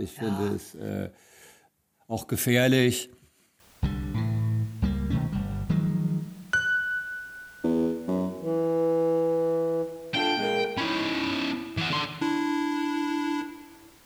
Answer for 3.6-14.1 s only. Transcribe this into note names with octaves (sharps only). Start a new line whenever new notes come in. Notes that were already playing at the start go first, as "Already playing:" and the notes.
C2 D3 G3
A2 E3
C#2 G3 A#3
B2 D#3 A3 C#4
G1 G3
D#3 F3 F#3 G#3
F#6
E2
F#2
E3
D4 F4 A4 G5
A#2 G#3 A#3
C#4 D#4 E4 B5
E3 F#5
D3 C6
D4 E4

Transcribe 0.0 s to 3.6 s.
Ich ja. finde es äh, auch gefährlich.